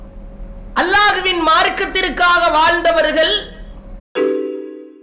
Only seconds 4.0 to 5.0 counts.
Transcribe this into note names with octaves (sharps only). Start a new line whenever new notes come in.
C#4 D#4 F#4 G4 A4 B4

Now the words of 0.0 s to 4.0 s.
அல்லாஹுவின் மார்க்கத்திற்காக வாழ்ந்தவர்கள்